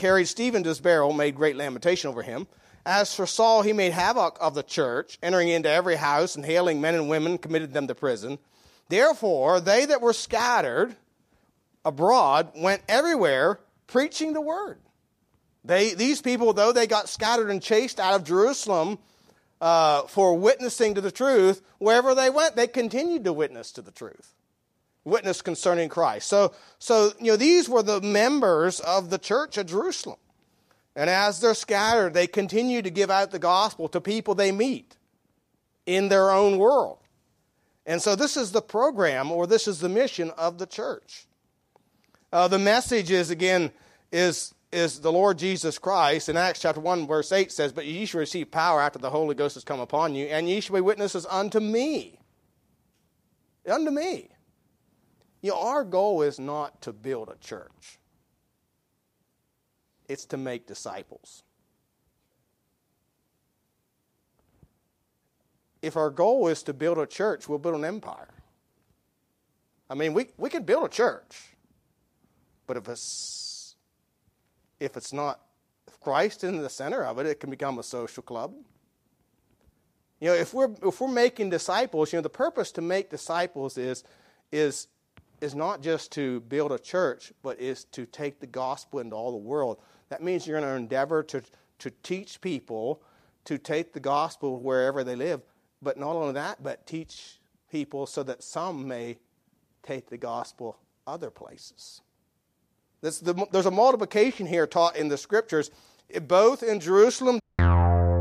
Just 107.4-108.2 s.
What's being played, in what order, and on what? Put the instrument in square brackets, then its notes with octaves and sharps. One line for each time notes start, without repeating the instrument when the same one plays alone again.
[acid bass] F2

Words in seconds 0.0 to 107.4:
carried Stephen to his burial, made great lamentation over him. As for Saul, he made havoc of the church, entering into every house and hailing men and women, committed them to prison. Therefore, they that were scattered, abroad went everywhere preaching the word. They, these people, though they got scattered and chased out of Jerusalem uh, for witnessing to the truth, wherever they went, they continued to witness to the truth, witness concerning Christ. So, so you know, these were the members of the church at Jerusalem. And as they're scattered, they continue to give out the gospel to people they meet in their own world. And so this is the program or this is the mission of the church. Uh, the message is, again, is, is the Lord Jesus Christ. In Acts chapter 1, verse 8 says, But ye shall receive power after the Holy Ghost has come upon you, and ye shall be witnesses unto me. Unto me. You know, our goal is not to build a church. It's to make disciples. If our goal is to build a church, we'll build an empire. I mean, we, we can build a church. But if it's if it's not Christ in the center of it, it can become a social club. You know, if we're if we're making disciples, you know, the purpose to make disciples is is is not just to build a church, but is to take the gospel into all the world. That means you're going to endeavor to to teach people to take the gospel wherever they live, but not only that, but teach people so that some may take the gospel other places. The, there's a multiplication here taught in the scriptures, both in Jerusalem,